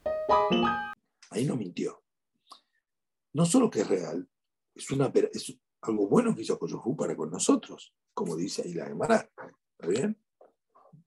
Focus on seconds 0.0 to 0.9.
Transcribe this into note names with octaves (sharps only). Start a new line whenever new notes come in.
D#5
G#4 D#5 G#5 B5 D6 D#6
F3 A#3 E7 F#7
G#5 D#6 G6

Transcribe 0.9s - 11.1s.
Ahí no mintió. No solo que es real, es, una, es algo bueno que hizo Koyohu para con nosotros, como dice ahí la Gemara. ¿Está bien?